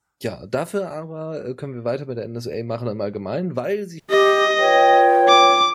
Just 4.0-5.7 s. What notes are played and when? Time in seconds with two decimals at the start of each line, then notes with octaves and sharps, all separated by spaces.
4.10 G4 D#5
4.60 F4 B4 C#5 G5
5.28 D6